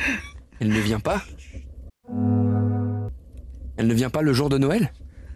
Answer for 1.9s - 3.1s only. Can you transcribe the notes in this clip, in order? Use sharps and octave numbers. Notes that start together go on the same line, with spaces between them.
G#2 B3